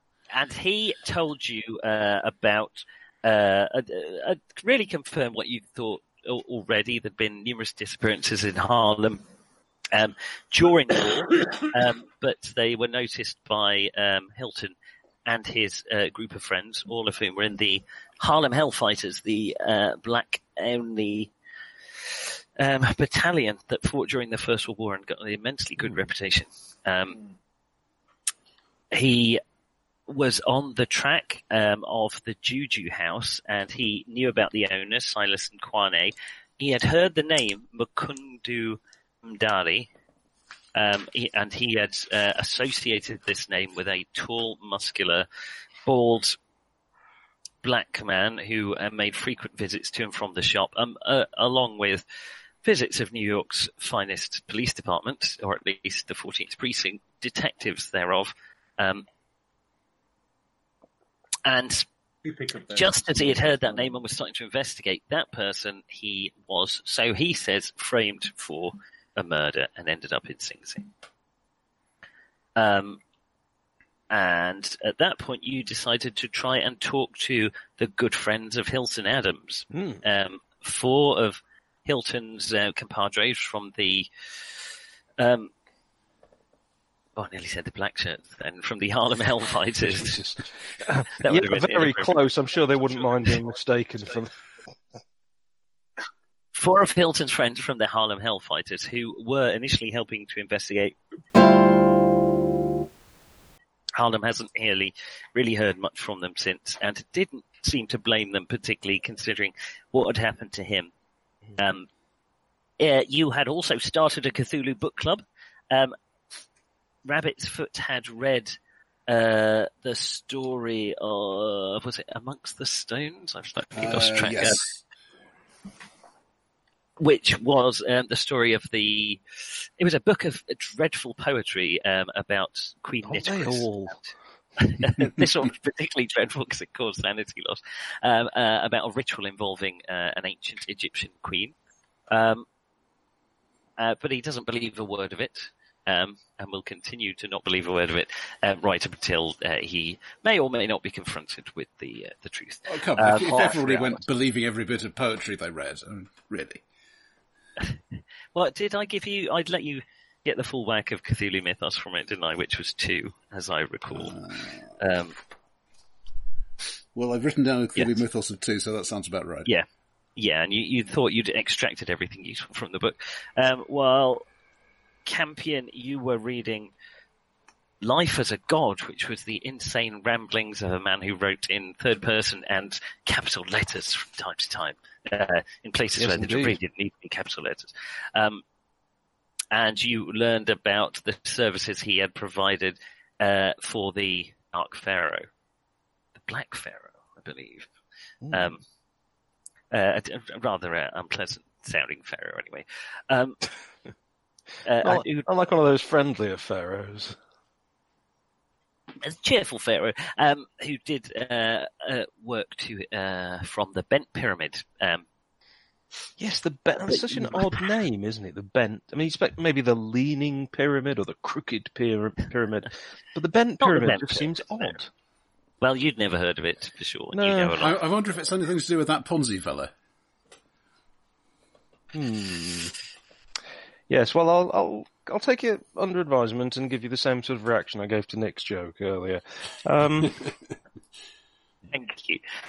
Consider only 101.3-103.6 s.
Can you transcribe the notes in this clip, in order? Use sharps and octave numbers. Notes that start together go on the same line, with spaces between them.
D2 G3 E4 F4 C5 F5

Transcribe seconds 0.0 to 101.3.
and he told you uh, about, uh, uh, uh, really confirm what you thought already. There'd been numerous disappearances in Harlem um, during the war, um, but they were noticed by um, Hilton and his uh, group of friends, all of whom were in the Harlem Hellfighters, the uh, black only um, battalion that fought during the First World War and got an immensely good reputation. Um, he was on the track um, of the Juju House, and he knew about the owners, Silas and Kwane. He had heard the name Mukunga M'Dari, um, he, and he had uh, associated this name with a tall, muscular, bald, black man who uh, made frequent visits to and from the shop, um, uh, along with visits of New York's finest police department, or at least the 14th precinct, detectives thereof. Um, and You pick up just as he had heard that name and was starting to investigate that person, he was, so he says, framed for a murder and ended up in Sing Sing. Um, and at that point, you decided to try and talk to the good friends of Hilton Adams. Hmm. Um, four of Hilton's uh, compadres from the, um, oh, I nearly said the black shirts, then from the Harlem Hellfighters. Yeah, would have been very close. I'm sure they wouldn't mind being mistaken for. four of Hilton's friends from the Harlem Hellfighters who were initially helping to investigate.